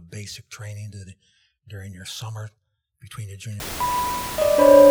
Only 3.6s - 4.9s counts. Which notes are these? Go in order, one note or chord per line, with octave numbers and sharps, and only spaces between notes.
B5
D5 D#5
D4 C5 C#5 B5